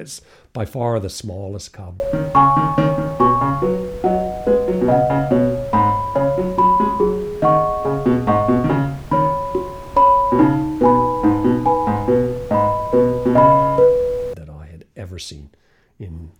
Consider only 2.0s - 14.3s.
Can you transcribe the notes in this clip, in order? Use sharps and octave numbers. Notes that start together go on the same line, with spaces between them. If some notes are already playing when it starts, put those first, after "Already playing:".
Already playing: C#5
D#3
C#3 G#5 C#6
D#3
D#3 C#5
D#3
B2 G#5 C#6
C#3
F#3 B4
F#3 D#5 F#5
G#3 B4
F#3
B2
C#3 D#5 F#5
C#3
B2 C#5
G#2 B5
C#3 C#5
F#3
F#3 B5
G#3
F#3 G#4
D#3 D#5 F#5 C#6
C#3 G#4
B2
G#2 D#5 F#5 C#6
B2
D#3
C#3 F#4
D#3 C#5 B5
F#4
C#5 B5
B2
C#3 D#4
B2 B4 G#5 B5
G#2 D#4
B2
B4 G#5 B5
G#2
B2 B4
G#2 D#5 B5
B2 B4
B2
C#3 D#5 B5
B4